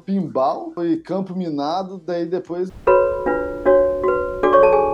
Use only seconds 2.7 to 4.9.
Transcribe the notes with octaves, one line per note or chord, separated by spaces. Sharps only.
F#4 A4 B4 C#5 B5
D4 F4 B4
D4 F#4 C#5
F#4 B4
D4 F#4 A4 D5 D6
C#5 C#6
A4 A5
G#4 G#5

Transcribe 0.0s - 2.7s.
pinball, foi campo minado, daí depois